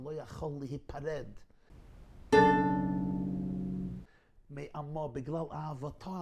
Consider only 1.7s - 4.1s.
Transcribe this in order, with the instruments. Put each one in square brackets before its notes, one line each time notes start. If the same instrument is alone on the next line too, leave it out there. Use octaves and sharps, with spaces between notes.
[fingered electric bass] B1 C#3 [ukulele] D4 A4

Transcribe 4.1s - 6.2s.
מעמו בגלל אהבתו